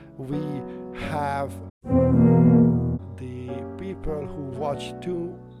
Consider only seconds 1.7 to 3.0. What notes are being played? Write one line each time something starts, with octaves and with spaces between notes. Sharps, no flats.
E2 B2 C4
A#3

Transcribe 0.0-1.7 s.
we have